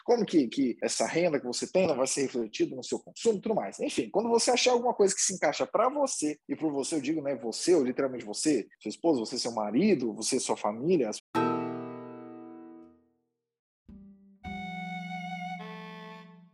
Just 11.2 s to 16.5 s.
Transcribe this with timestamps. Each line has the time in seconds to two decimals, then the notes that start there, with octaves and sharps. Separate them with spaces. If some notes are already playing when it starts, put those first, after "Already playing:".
11.35 B2 E3 A3 G4 A#4 E5 A5 E6
13.89 G3
14.45 F3 G3 F#5
15.60 A3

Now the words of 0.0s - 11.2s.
Como que, que essa renda que você tem não vai ser refletida no seu consumo tudo mais. Enfim, quando você achar alguma coisa que se encaixa para você, e por você eu digo, né, você, ou literalmente você, sua esposa, você, seu marido, você, sua família, as